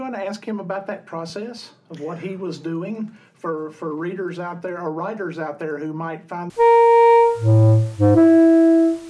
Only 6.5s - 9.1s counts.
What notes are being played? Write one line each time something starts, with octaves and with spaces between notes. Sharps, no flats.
A#4
A2
G#2
E4